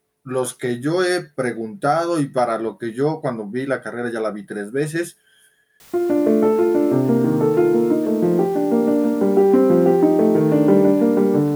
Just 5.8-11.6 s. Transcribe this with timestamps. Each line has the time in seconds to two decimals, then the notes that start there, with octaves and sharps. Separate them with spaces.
5.93 F4
6.10 D4
6.26 A3
6.42 A4
6.59 F4
6.75 D4
6.91 C3
7.08 A#3
7.24 D#3
7.40 A4
7.57 F4
7.73 A#3
7.90 D#4
8.06 A3
8.22 F3
8.39 G4
8.55 D4
8.71 A#3
8.87 D4
9.04 A#3
9.21 G3
9.37 G4
9.53 C4
9.70 F3
9.86 G4
10.02 D#4
10.19 A3
10.35 D#3
10.52 D4
10.68 G3
10.84 D4
11.01 A#3
11.17 G3
11.34 D3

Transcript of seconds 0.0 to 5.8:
los que yo he preguntado y para lo que yo cuando vi la carrera ya la vi tres veces,